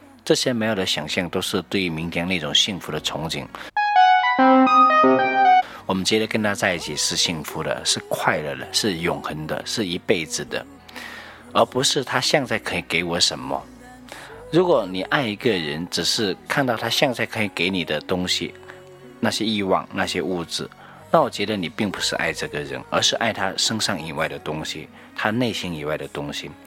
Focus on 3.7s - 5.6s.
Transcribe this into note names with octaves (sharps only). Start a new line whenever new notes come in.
G#5
F#5
B5
C4
D#6
D#5
C3
G5
F#5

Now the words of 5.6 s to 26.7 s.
我们觉得跟他在一起是幸福的，是快乐的，是永恒的，是一辈子的，而不是他现在可以给我什么。如果你爱一个人，只是看到他现在可以给你的东西，那些欲望、那些物质，那我觉得你并不是爱这个人，而是爱他身上以外的东西，他内心以外的东西。